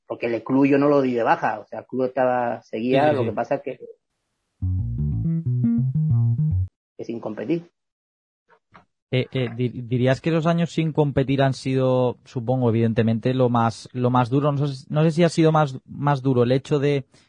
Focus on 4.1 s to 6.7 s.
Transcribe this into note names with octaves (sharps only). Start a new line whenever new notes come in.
F#2
A#1
D2
A1
E3
B2
A#3
C3
D#3
A#2
D#3
F#2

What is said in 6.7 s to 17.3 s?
que sin competir. Eh, eh, di- dirías que esos años sin competir han sido, supongo, evidentemente, lo más, lo más duro. No sé, no sé si ha sido más, más duro el hecho de